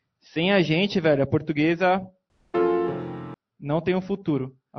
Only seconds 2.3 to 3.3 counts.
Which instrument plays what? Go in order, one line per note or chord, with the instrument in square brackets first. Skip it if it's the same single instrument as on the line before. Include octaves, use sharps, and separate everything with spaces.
[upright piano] F#2 F3 A#3 C#4 F#4 [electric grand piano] F4 A4
[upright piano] F2 C3 D#3 A3 C#4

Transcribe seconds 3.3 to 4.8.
não tem um futuro.